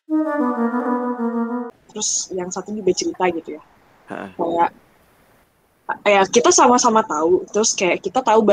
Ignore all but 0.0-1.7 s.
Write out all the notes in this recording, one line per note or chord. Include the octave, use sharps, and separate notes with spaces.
D#4
D4
B3
A#3
B3
D4
B3
B3
A#3
A#3
B3